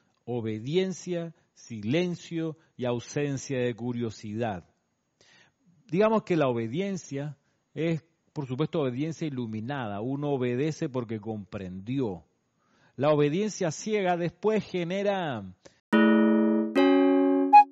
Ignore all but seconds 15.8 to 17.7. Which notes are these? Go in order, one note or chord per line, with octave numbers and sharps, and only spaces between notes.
A3 E4 G#4 D5
C#4 F#4 C#5 G#5
G#5